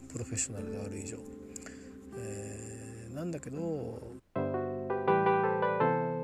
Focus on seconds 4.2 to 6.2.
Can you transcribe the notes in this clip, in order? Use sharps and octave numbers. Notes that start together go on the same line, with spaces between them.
G2 D3 G3 B3 C5 E5
F#4
G4 B4
A2 E3 G3 G4 B4
G4 B4
A4 C5
B4 D5
C3 E3 B3 A4 C5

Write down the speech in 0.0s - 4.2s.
プロフェッショナルである以上。えー、なんだけど